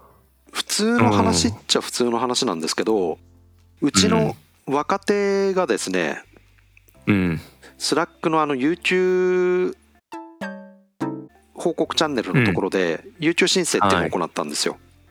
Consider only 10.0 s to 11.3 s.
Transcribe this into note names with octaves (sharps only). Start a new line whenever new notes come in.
E4 A5
G3 C#5 D#5 A5 G6
C#3 G3 C4 D#4 E4 A4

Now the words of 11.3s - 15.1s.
報告チャンネルのところで YouTube 申請っていうのを行ったんですよ。